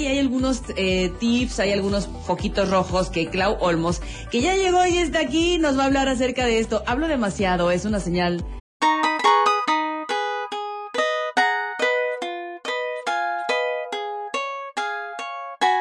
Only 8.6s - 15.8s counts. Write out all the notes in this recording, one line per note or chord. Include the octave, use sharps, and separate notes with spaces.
D#4 A#5 C#6
B5 D#6
B5
G#4 B4 A#5 C#6
B5 D#6
D#4 B5 D#6
G#4 B4
G#4
B4 D#5
G#4 F#5 A#5
B4 D#5
F4
B4 D#5
F4 F5 G#5
B4 D#5
G#4
C#5
G#4 F5 G#5
C#5
F#4 G#5 B5